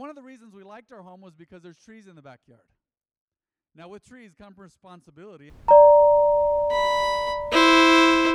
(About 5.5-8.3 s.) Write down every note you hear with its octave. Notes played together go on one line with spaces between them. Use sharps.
D5 A#5
B5
E4 C5